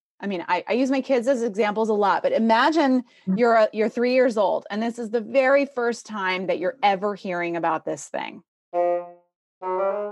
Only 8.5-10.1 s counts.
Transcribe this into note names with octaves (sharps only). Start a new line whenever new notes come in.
F3
F#3
G3
G#3